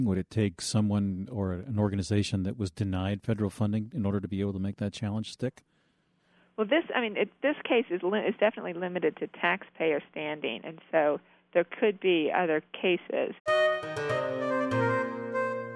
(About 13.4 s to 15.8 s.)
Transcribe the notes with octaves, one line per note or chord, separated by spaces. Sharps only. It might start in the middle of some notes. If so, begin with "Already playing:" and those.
F#3 D#5
D#3
D3
C3 D#5
D5
C5
D5
A#2 C5
A#4
C5
C5